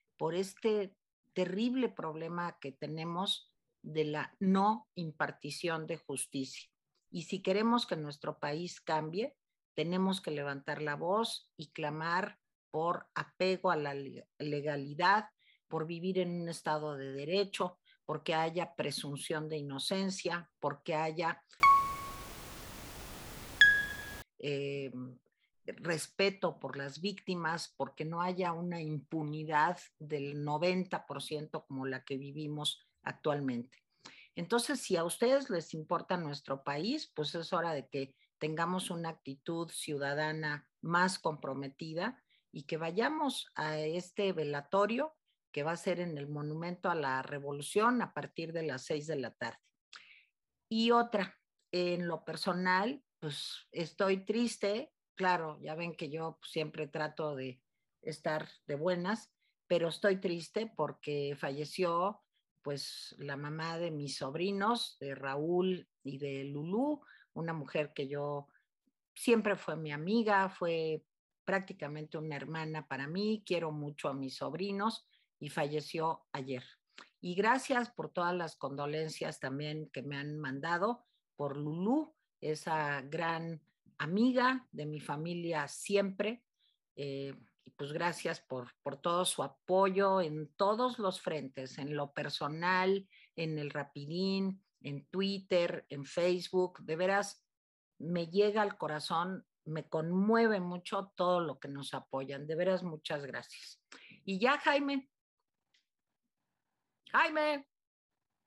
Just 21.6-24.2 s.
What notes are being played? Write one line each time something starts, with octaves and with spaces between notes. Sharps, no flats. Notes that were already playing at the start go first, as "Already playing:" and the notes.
C#6
G#6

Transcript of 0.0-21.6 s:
por este terrible problema que tenemos de la no impartición de justicia. Y si queremos que nuestro país cambie, tenemos que levantar la voz y clamar por apego a la legalidad, por vivir en un estado de derecho, porque haya presunción de inocencia, porque haya